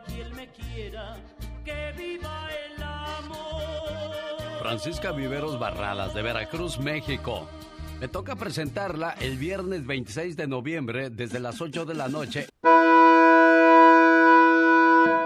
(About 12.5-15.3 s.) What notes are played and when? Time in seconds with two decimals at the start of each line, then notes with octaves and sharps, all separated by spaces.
12.65 E4 B4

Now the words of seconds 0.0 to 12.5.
quien me quiera, que viva el amor. Francisca Viveros Barradas, de Veracruz, México. Me toca presentarla el viernes 26 de noviembre desde las 8 de la noche